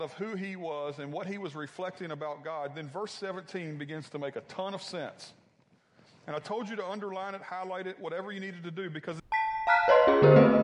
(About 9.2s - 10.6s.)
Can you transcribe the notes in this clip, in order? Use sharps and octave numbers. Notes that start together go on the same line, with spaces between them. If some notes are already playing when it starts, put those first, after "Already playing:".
A5 B6
F5 A5 A#5 F6 F#6 B6
B4 C#5 D#5 C6
C#4 F4 G#4 D#5
D3 B3 G4 A#4 C5
A3 C4 B4 D#5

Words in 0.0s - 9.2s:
of who He was and what He was reflecting about God, then verse 17 begins to make a ton of sense. And I told you to underline it, highlight it, whatever you needed to do, because